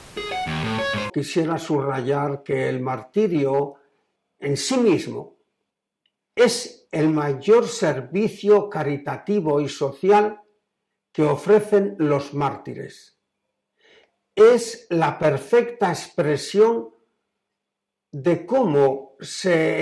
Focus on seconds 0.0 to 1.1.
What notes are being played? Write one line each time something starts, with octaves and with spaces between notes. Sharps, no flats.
G#4
F#5
D#2
A2
C#5
G#2 C5